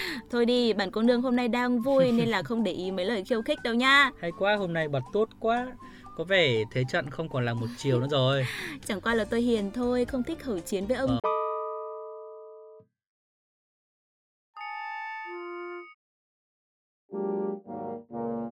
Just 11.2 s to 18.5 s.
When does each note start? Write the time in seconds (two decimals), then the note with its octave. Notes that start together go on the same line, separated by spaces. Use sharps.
11.24 A4 D#5 B5 D6 D#6
14.57 G#5 A5 D#6 C#7
15.25 F4
17.12 F#3 G#3 A#3 D4 F4 G4
17.66 D#2 G#2 F#3 G3 A#3
18.12 C#2 A#2 A#3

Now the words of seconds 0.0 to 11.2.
Thôi đi, bản cô nương hôm nay đang vui nên là không để ý mấy lời khiêu khích đâu nha. Hay quá, hôm nay bật tốt quá. Có vẻ thế trận không còn là một chiều nữa rồi. Chẳng qua là tôi hiền thôi, không thích khẩu chiến với ông ờ.